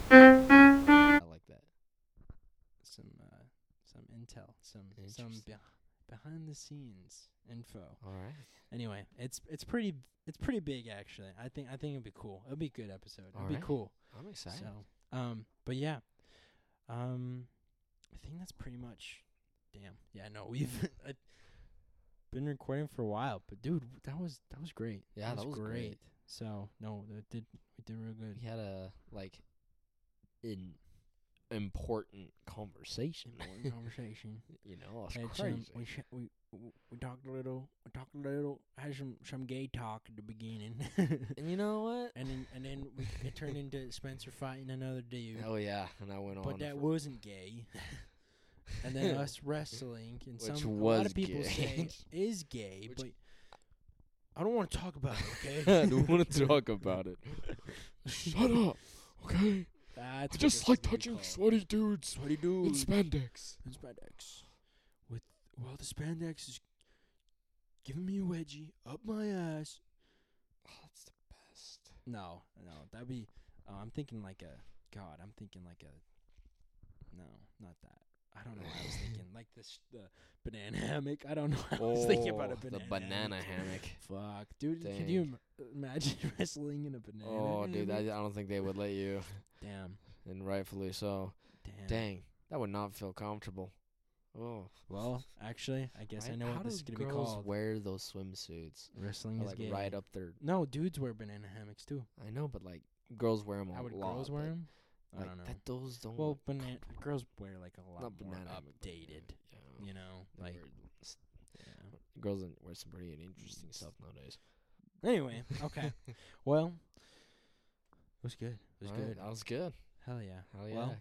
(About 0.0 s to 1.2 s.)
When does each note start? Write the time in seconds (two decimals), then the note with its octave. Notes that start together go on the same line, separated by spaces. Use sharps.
0.11 C4
0.50 C#4
0.88 D4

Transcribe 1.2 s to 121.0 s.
I like that. Some uh some intel, some some behind the scenes info. All right. Anyway, it's it's pretty it's pretty big actually. I think I think it'd be cool. It'd be a good episode. It'd be cool. I'm excited. So, um, but yeah, um, I think that's pretty much. Damn. Yeah. No, we've uh, been recording for a while, but dude, that was that was great. Yeah, that was great. So no, that did we did real good. we had a like an important conversation. Important conversation. you know, it's Had some, crazy. we sh- we we talked a little. We talked a little. Had some some gay talk at the beginning, and you know what? and then and then we, it turned into Spencer fighting another dude. Oh yeah, and I went on. but that for- wasn't gay. and then us wrestling, and Which some a lot of people gay. say is gay, Which- but I don't want to talk about it. Okay, I don't want to talk about it. Shut up, okay? That's I just like is gonna be touching called. sweaty dudes sweaty dudes. in dudes spandex. and spandex. With well, the spandex is giving me a wedgie up my ass. Oh, that's the best. No, no, that'd be. Uh, I'm thinking like a God. I'm thinking like a. No, not that. I don't know what I was thinking. Like this, the banana hammock. I don't know. What I was thinking about a Oh, banana. the banana hammock. Fuck, dude. Could you im- imagine wrestling in a banana? Oh, dude, I, I don't think they would let you, Damn. and rightfully so. Damn. Dang, that would not feel comfortable. Oh, Well, actually, I guess I Right? know How what this is gonna be girls called. wear those swimsuits? Wrestling Or, is like gay. right up their. No, dudes wear banana hammocks too. I know, but like girls wear them a How would lot. girls wear them? I like, don't know. That those don't. Well, look banana girls wear like a lot Not more banana updated. Yeah, You know, they like wear yeah. girls wear some pretty interesting stuff nowadays. Anyway, okay. well, it was good. It was All right, good. That was good. Hell yeah. Hell yeah, Well,